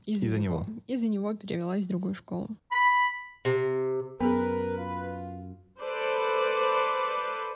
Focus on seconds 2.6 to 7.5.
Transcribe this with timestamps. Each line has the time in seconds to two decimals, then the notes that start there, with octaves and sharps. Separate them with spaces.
2.72 B5
3.45 C3
4.20 F#2 B3 G#4 A#4 B4
4.78 F4
5.82 A4 B4 C5 D5